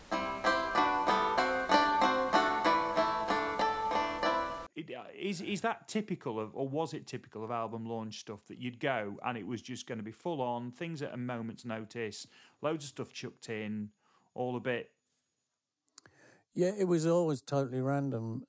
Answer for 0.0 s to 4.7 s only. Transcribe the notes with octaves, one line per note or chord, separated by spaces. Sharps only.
G3 C4 E4
C4 E4 G4 C5
D4 F#4 B4 D5
E3 G3 B3 D4 A4
C4 F#4 C5
A3 D4 G4 D5
C4 F#4 C5
A3 D4 F#4 A4
E3 A3 E4 B4 D5
E3 A3 E4
E3 A3 D4 F#4 A4
D4 A4 D5
E3 A3 D4
C4 E4 B4 D5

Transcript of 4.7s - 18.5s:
Uh, is is that typical of, or was it typical of album launch stuff that you'd go and it was just going to be full on things at a moment's notice, loads of stuff chucked in, all a bit. Yeah, it was always totally random.